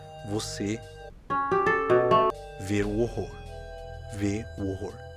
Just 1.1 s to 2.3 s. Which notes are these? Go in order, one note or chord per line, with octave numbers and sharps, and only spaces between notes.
C#4
G4
A4
B2
A3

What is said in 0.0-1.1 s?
você